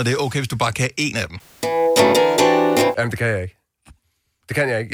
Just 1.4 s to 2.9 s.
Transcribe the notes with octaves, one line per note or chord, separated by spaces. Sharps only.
E3
E2 G2 C#3 E3 F#3 A3
D3 E3 A#4
E3 C4 D4 F#4 G4 A5
C#3 E3 F3 G#3 C4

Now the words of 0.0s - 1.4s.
Det er okay, hvis du bare kan en af dem.